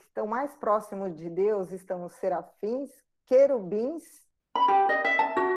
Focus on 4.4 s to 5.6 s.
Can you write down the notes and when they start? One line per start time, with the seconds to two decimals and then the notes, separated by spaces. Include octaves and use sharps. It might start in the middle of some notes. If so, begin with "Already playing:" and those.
4.55 B5
4.68 G4
4.89 D#5
5.05 E5
5.19 A5
5.37 F#4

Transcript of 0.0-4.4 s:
estão mais próximos de Deus, estão os serafins, querubins